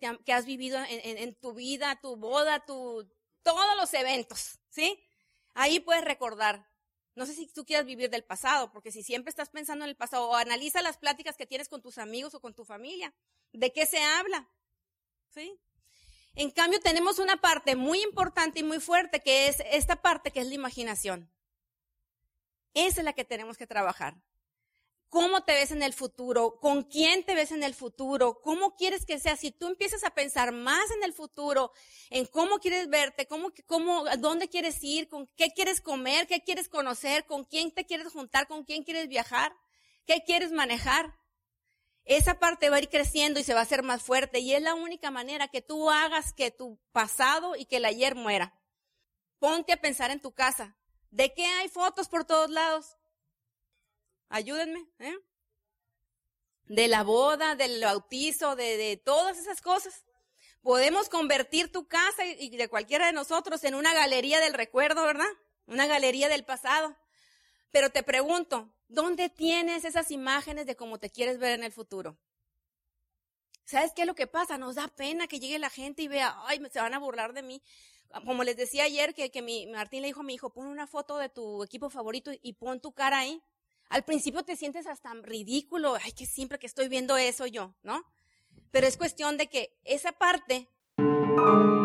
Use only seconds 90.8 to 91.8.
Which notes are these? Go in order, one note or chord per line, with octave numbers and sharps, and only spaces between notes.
D3
D3
D#6
G#3 D6